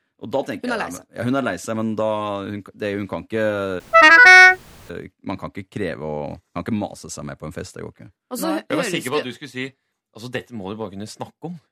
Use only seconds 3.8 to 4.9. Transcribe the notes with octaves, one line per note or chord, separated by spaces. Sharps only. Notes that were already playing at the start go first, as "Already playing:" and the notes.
E5
D#4
E4
B4
F#4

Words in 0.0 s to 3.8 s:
Og da tenker Hun er lei seg. Ja, hun er lei seg, men da hun, det, hun kan ikke,